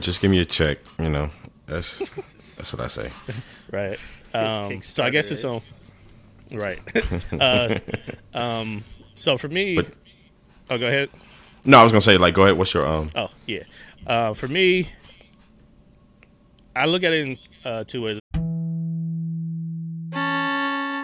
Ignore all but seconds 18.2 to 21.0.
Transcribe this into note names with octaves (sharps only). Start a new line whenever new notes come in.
E3
C#4 A5